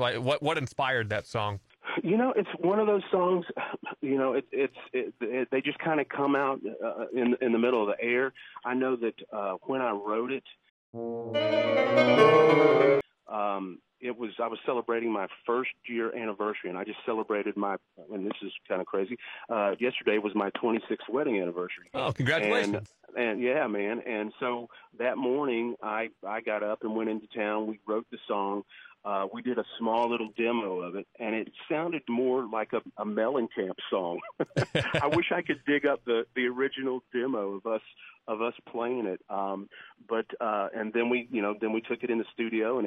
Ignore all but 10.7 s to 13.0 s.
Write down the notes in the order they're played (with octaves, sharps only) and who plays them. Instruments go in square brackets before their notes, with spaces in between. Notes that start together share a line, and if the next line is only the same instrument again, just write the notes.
[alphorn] A#2
A2
[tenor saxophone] D4
D#4
D#4
[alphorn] A#2 [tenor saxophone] D4
[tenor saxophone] C#4
C4
[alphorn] B2 [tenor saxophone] C#4
[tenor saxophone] D#4
D4
[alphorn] D#3 [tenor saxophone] A3
[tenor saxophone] E3
[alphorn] D3 [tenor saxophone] E3
[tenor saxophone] D#3
C3
C#3